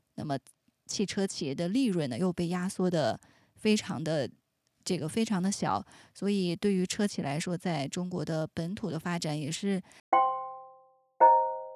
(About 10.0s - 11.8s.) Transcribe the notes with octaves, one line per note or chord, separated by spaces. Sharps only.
C5 G5 C6
C5 D#5 G5 A#5